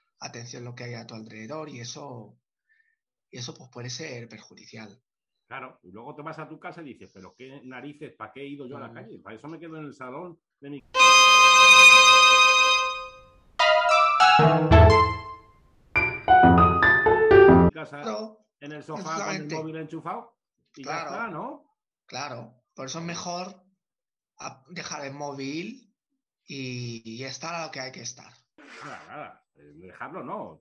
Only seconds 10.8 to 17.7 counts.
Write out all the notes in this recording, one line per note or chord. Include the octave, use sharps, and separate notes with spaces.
C5 D#6
D#5 F5 B5 F6
D6 E6
F#5 G#5 E6 F6
D#3 E3
E2 G#2 E4 A4 A5
C6
D7
F#5
F2
D#6
A6
A4
G4
F2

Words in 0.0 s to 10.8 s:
atención a lo que hay a tu alrededor y eso, y eso pues puede ser perjudicial. Claro, y luego te vas a tu casa y dices, pero qué narices, ¿para qué he ido yo a la Mm. calle? Para eso me quedo en el salón de mi